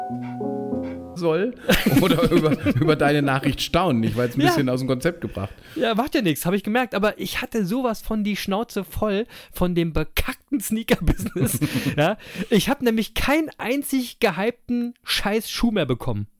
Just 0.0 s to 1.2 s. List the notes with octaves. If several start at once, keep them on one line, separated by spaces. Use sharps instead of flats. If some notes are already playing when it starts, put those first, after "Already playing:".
Already playing: F#5
B2
G#3 C#4
F2